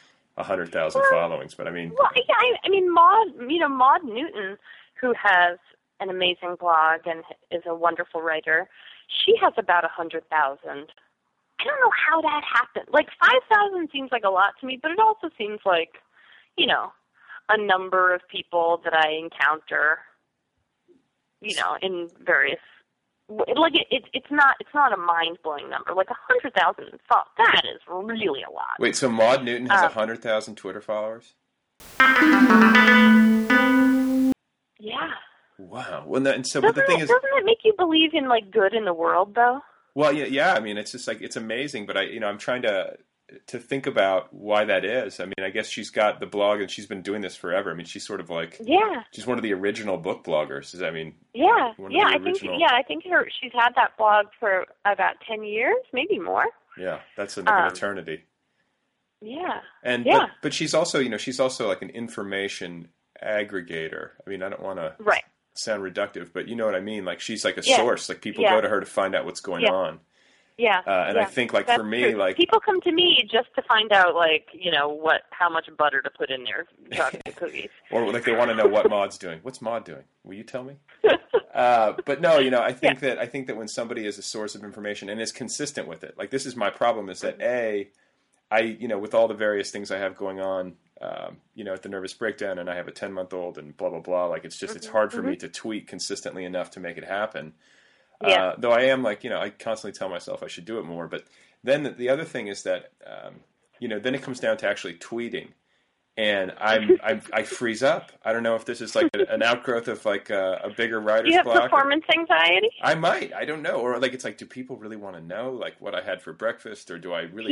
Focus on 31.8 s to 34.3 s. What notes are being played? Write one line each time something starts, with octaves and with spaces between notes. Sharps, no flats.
C4
B3
D#4
G3 C4
B3
F#3 A3
G3
B3
B3
B3 C4